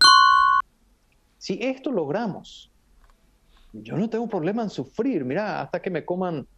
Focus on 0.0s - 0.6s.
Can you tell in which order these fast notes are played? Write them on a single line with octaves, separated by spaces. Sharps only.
F#6 C#6 C6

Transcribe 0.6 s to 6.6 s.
Si esto logramos, yo no tengo problema en sufrir, mira, hasta que me coman,